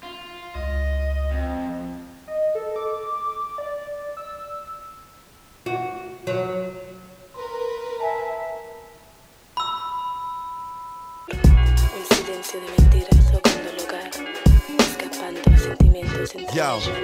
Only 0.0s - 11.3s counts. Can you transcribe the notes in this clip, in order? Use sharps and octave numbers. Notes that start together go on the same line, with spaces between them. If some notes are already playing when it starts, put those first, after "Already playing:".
F4
C#2 D#5
F2
D#5
A4
D6
D5
E6
F#4
F#3
A#4 B4 C6
E5 G#5 A5
B5 E6